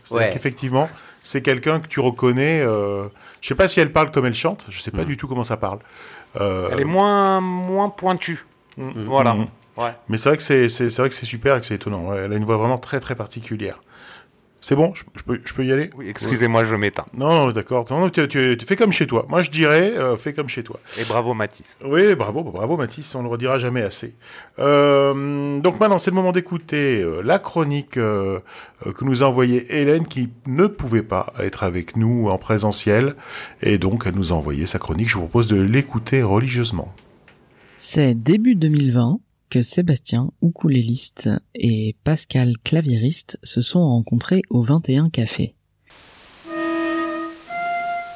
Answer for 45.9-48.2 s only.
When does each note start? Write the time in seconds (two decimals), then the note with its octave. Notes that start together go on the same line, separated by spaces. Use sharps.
46.48 E4 D#5
47.50 F5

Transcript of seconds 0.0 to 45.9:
C'est-à-dire Ouais. qu'effectivement, c'est quelqu'un que tu reconnais. Euh... Je sais pas si elle parle comme elle chante. Je sais pas Mm. du tout comment ça parle. Euh, Elle est moins, moins pointue. mm, Voilà. mm. Ouais. Mais c'est vrai que c'est c'est c'est vrai que c'est super et que c'est étonnant. Ouais, elle a une voix vraiment très très particulière. C'est bon, je, je peux je peux y aller. Oui, excusez-moi, je m'éteins. Non, non, d'accord. Non, non, tu, tu- tu fais comme chez toi. Moi, je dirais, euh, fais comme chez toi. Et bravo, Mathis. Oui, bravo, bravo Mathis, on ne le redira jamais assez. Euh, donc maintenant, c'est le moment d'écouter euh, la chronique que nous a envoyée Hélène, qui ne pouvait pas être avec nous en présentiel, et donc elle nous a envoyé sa chronique. Je vous propose de l'écouter religieusement. C'est début 2020 que Sébastien, ukuléliste, et Pascal, claviériste, se sont rencontrés au 21 Café.